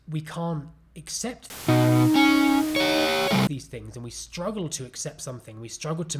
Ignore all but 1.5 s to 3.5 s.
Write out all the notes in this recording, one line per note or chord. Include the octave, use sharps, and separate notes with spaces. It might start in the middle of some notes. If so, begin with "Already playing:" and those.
B2 D#4
C#4
G4 C#5
C3 G3 A3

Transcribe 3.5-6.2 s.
these things and we struggle to accept something, we struggle to